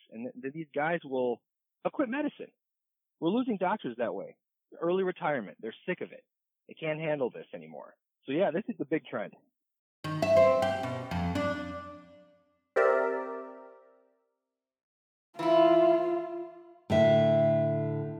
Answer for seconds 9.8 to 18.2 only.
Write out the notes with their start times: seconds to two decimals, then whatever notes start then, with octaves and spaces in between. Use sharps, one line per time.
10.04 D#3
10.22 E5
10.37 C4
10.62 G4
10.83 B2
11.11 F2
11.35 D4
12.76 C4 G4 A#4 D5 E5
15.39 E3 E4 F4
16.90 A2 D3 E5